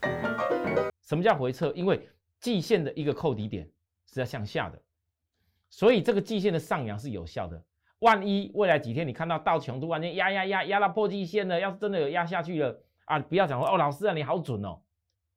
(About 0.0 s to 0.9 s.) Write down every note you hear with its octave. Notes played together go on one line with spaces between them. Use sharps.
E1 B2 D5 A#6
A#2 A3 D5 F6
C5 C#5 D#5 F5 C#6 D6
C4 D#4 F4 B4 C5
F#1 D#3 F#3 A3 C#4 C#7
G4 B4 D#5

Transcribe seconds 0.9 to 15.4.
什么叫回撤？因为季线的一个扣底点是要向下的，所以这个季线的上扬是有效的。万一未来几天你看到道琼突然间压压压压到破季线了，要是真的有压下去了啊，不要讲说哦，老师啊你好准哦，